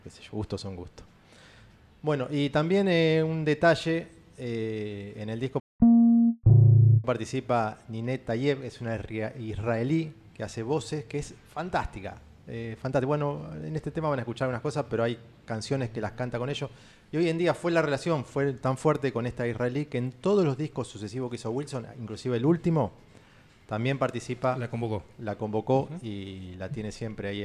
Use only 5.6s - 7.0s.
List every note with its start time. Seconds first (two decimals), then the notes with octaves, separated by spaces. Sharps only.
5.82 A#3
6.46 A2 C#3